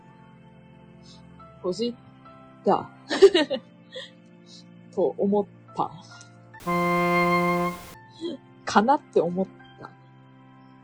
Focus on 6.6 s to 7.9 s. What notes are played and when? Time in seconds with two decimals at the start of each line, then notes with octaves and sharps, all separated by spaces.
6.67 F3 C6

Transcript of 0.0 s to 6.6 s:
おし、だ。と思った。